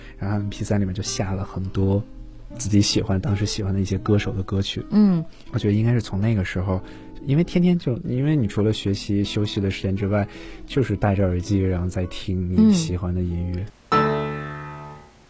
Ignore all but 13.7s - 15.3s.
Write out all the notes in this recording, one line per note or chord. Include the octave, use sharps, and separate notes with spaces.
D2 A3 E6